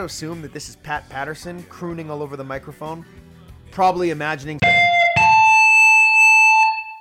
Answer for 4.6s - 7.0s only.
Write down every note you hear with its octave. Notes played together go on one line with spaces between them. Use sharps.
F5
A5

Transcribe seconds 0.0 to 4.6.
to assume that this is Pat Patterson crooning all over the microphone, probably imagining